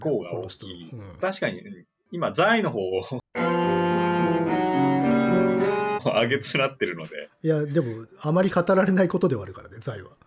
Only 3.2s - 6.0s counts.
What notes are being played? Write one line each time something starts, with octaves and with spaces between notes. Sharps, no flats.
F3 B3
G2
G#3
E3
F#3 D#4
C#3
G3 A#3
F#3
G3 G#3